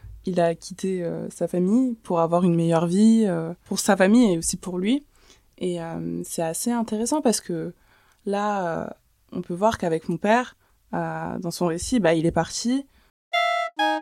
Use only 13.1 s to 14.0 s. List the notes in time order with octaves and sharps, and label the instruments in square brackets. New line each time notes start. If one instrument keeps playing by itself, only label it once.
[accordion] E5 [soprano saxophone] F5
[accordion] D#4 [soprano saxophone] G#5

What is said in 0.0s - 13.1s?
il a quitté euh, sa famille pour avoir une meilleure vie pour sa famille et aussi pour lui. Et c'est assez intéressant parce que là, on peut voir qu'avec mon père, dans son récit, bah, il est parti.